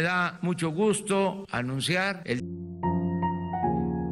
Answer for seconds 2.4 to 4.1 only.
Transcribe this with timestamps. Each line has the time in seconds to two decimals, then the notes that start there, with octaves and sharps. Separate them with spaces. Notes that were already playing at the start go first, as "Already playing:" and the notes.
Already playing: F#2 F3
2.83 F#2 F3 A#5
3.22 A#5
3.53 F#5
3.63 D#2 C#3 F3 G#5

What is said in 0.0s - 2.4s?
da mucho gusto anunciar el